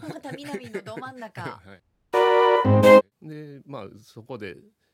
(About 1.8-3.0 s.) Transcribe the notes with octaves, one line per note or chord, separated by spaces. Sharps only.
F#4 A#4 D5 B5
G#2 C4
G#3 C4 D#4 C5